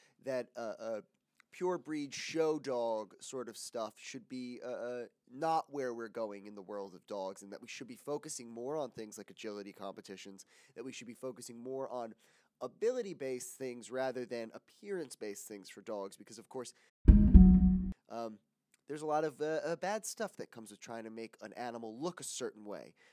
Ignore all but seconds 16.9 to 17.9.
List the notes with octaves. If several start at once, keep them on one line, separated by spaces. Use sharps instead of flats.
G#3
F#3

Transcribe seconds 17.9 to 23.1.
um, there's a lot of uh, uh, bad stuff that comes with trying to make an animal look a certain way.